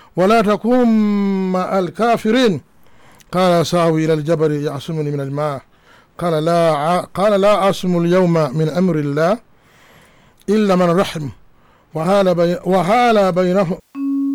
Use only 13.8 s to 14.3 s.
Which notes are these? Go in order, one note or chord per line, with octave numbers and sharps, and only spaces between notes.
C#4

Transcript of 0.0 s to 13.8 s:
ولا تكن مع الكافرين قال ساوي إلى الجبر يعصمني من الماء. قال لا ع... قال لا أعصم اليوم من أمر الله إلا من رحم. وهال بي... وهال بينه...